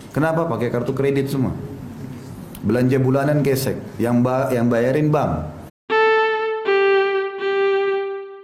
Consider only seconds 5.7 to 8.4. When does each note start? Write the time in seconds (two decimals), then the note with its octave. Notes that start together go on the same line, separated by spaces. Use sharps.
5.90 A4
6.65 G4
7.40 G4